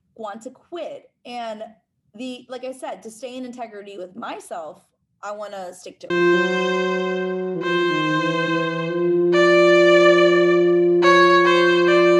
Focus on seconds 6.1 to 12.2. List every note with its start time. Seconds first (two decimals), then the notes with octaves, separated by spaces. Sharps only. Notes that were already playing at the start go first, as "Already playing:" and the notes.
Already playing: F3 C5
6.34 F#3
7.55 E3
7.61 F3 C5
7.90 D#3
8.19 E3
8.47 E3
8.90 F3
9.33 D5
11.02 F3 C#5
11.45 C5
11.87 D5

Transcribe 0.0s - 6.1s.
want to quit. And the, like I said, to stay in integrity with myself, I want to stick to